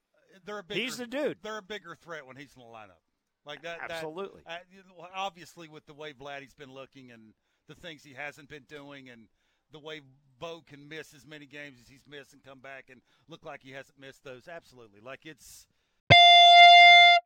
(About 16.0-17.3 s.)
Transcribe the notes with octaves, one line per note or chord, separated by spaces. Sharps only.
F5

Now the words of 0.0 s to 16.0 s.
They're a bigger, He's the dude. They're a bigger threat when he's in the lineup. Like that. that- Absolutely. uh, obviously, with the way Vladdy's been looking and the things he hasn't been doing, and the way Bo can miss as many games as he's missed and come back and look like he hasn't missed those. Absolutely. Like it's.